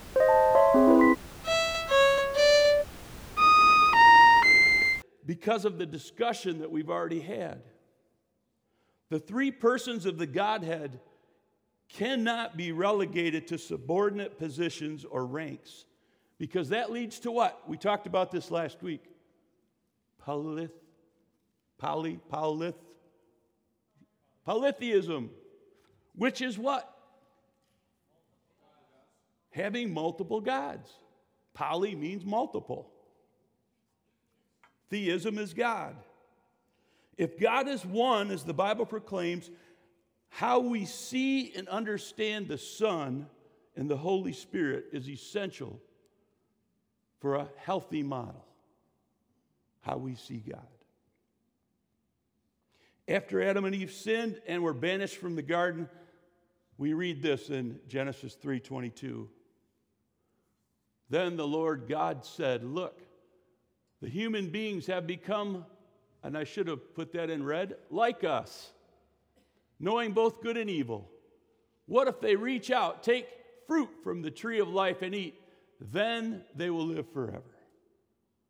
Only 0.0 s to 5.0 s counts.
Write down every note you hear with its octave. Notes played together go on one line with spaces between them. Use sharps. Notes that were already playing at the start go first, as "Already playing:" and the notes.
C5 D#5
A5
C#5 E5 C6
C4 G#4
E4 B4
C6 B6
E5
C#5
D5
D#6
A#5
C7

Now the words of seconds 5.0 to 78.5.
because of the discussion that we've already had. The three persons of the Godhead cannot be relegated to subordinate positions or ranks because that leads to what? We talked about this last week. Polyth Poly, polyth, polytheism, which is what? Having multiple gods. Poly means multiple. Theism is God. If God is one, as the Bible proclaims, how we see and understand the Son and the Holy Spirit is essential for a healthy model. How we see God. After Adam and Eve sinned and were banished from the garden, we read this in Genesis 3:22. Then the Lord God said, "Look, the human beings have become, and I should have put that in red, like us, knowing both good and evil. What if they reach out, take fruit from the tree of life and eat? Then they will live forever."